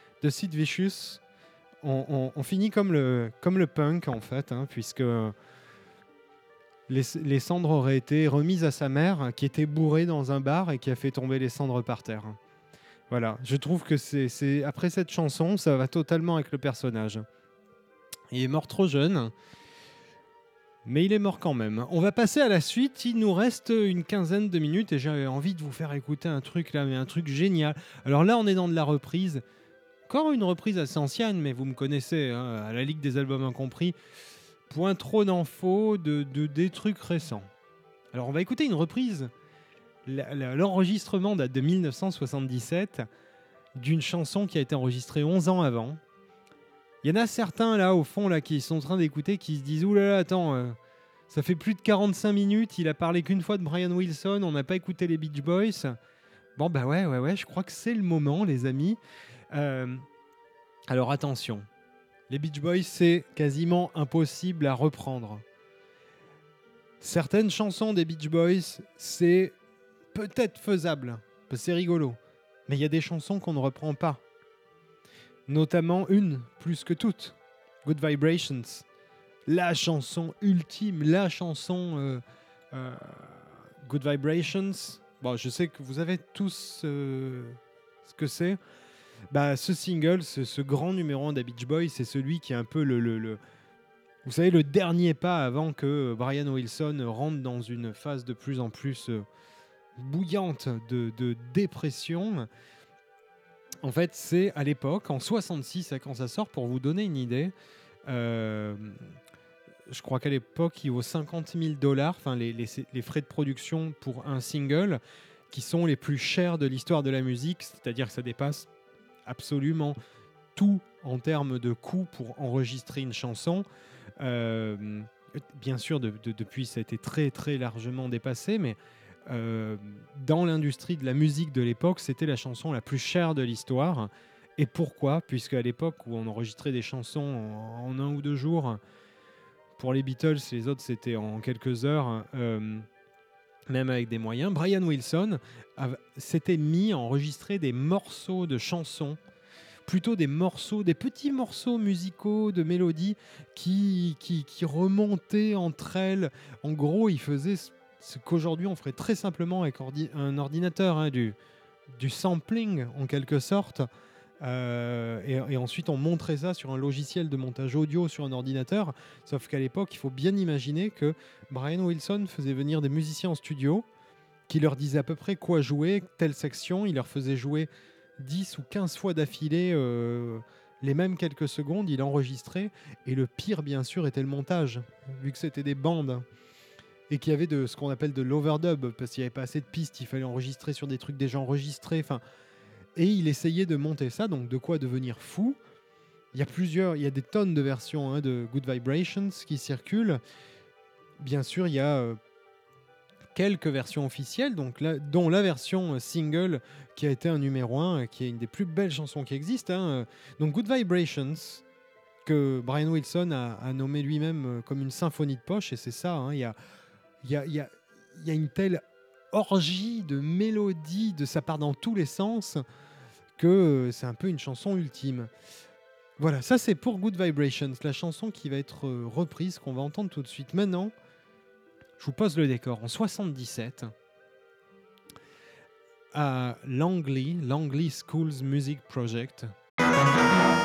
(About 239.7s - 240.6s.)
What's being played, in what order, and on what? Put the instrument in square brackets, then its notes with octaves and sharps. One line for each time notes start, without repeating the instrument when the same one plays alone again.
[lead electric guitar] E2 [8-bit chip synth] B4
[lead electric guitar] C#3 [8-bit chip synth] C#5
[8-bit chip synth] B4
[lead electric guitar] E2
[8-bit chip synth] A#4
[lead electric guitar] F#2
E2